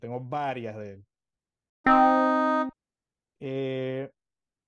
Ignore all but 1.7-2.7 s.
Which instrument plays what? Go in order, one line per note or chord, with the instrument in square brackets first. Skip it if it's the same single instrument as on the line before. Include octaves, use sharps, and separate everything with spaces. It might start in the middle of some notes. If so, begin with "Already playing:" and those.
[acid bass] C4 [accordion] D#4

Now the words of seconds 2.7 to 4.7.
Eh,